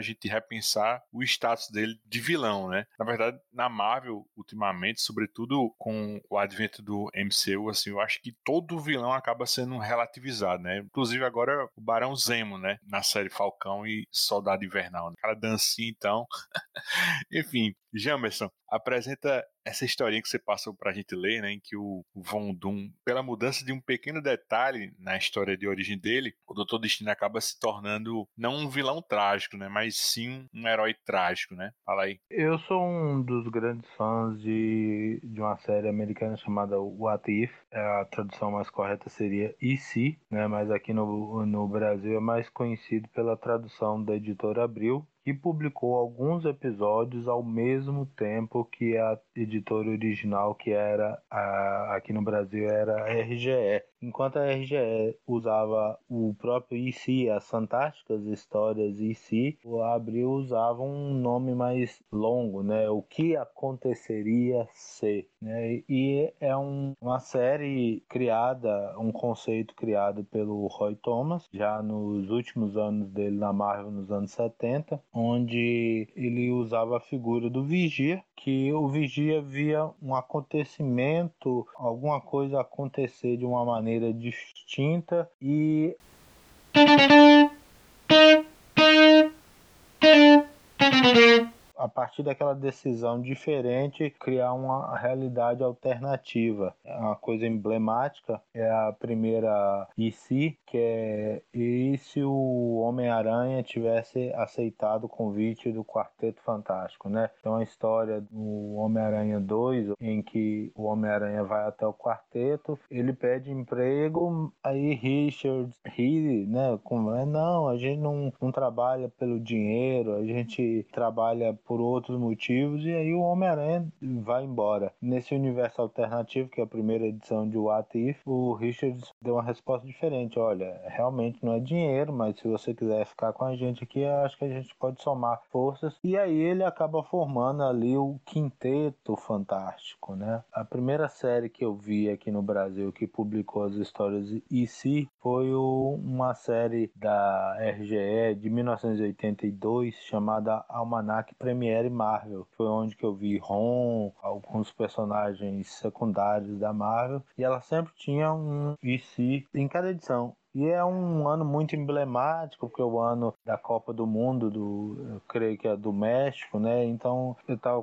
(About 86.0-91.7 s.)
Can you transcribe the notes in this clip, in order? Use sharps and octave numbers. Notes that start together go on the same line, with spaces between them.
D4
D4
C#4
D4
D#4
D#4
D#4
D4
C#4
C4
B3
A#3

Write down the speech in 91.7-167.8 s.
a partir daquela decisão diferente criar uma realidade alternativa. Uma coisa emblemática é a primeira IC, que é e se o Homem-Aranha tivesse aceitado o convite do Quarteto Fantástico, né? Então a história do Homem-Aranha 2, em que o Homem-Aranha vai até o quarteto, ele pede emprego, aí Richard ri, né? Com, não, a gente não, não trabalha pelo dinheiro, a gente trabalha por outros motivos, e aí o Homem-Aranha vai embora. Nesse universo alternativo, que é a primeira edição de What If, o Richard deu uma resposta diferente. Olha, realmente não é dinheiro, mas se você quiser ficar com a gente aqui, acho que a gente pode somar forças. E aí ele acaba formando ali o quinteto fantástico, né? A primeira série que eu vi aqui no Brasil que publicou as histórias EC foi o, uma série da RGE de 1982 chamada Almanac Premiere Marvel. Foi onde que eu vi Ron, alguns personagens secundários da Marvel, e ela sempre tinha um EC em cada edição. E é um ano muito emblemático, porque é o ano da Copa do Mundo, do, eu creio que é do México, né? Então eu estava